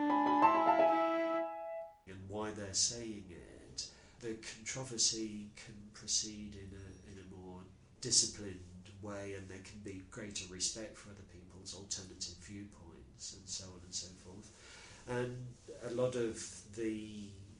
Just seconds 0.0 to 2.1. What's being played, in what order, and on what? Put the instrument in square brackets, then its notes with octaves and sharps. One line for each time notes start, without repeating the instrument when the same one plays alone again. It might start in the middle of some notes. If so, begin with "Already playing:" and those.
Already playing: [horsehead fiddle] D4
[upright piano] G#5 B5
G#5 B5
[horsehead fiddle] E4 [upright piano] A5 C6
[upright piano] G#5 B5
F5 A5
E5 G#5
[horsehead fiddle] E4